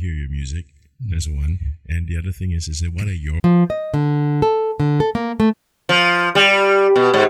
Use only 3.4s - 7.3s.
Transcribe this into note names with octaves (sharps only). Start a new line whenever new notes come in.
F3
D#5
D3
A4
D3
A4
A#3
A3
F3
G3
B2
G#2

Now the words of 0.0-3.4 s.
hear your music. That's one. And the other thing is, is that what are your